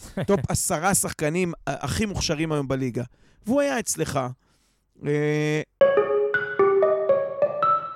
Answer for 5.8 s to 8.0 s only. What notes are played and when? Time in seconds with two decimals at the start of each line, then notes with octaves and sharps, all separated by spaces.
5.81 C#5
5.97 G#4
6.34 F#6
6.59 G4
6.82 D#5
7.09 C#5
7.42 D5
7.63 E6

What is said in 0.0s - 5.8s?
top עשרה שחקנים הכי מוכשרים היום בליגה. והוא היה אצלך. אה,